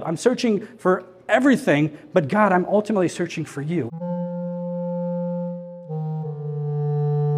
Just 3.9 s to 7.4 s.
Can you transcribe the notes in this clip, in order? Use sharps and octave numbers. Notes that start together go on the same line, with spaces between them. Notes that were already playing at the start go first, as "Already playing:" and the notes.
E3
F3
D#3
D3